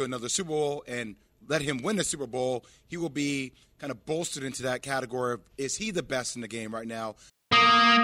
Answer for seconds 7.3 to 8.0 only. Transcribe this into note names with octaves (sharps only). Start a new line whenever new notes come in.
A#3 D#6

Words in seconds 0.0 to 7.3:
another Super Bowl, and let him win the Super Bowl, he will be kind of bolstered into that category of is he the best in the game right now?